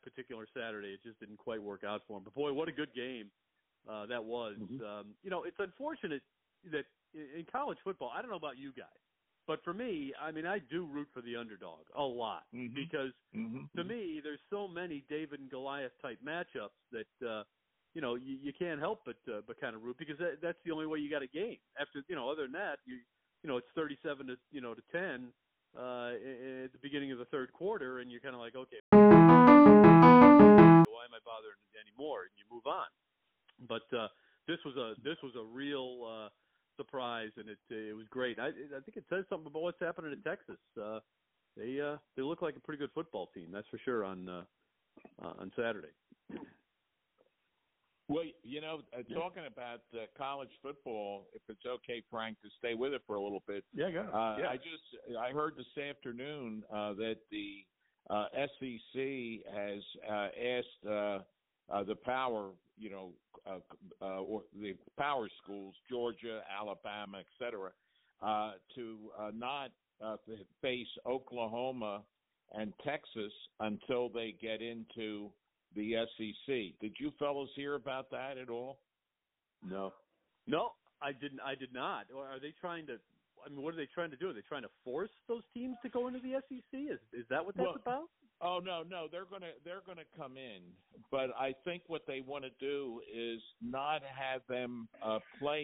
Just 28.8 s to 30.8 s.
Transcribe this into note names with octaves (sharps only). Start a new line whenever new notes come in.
G#3
E3
B3
D4
G#3
E3
B3
D4
G#3
E3